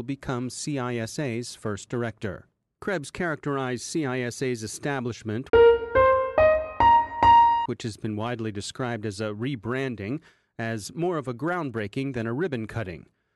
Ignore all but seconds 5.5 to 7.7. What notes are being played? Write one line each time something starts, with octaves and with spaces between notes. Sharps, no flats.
A#4
C5
D#5
A#5
A#5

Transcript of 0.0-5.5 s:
become CISA's first director. Krebs characterized CISA's establishment,